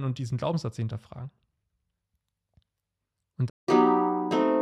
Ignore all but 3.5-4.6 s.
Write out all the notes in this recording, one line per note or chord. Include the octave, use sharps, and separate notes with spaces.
F#3 B3 D#4 G4
A3 C4 D#4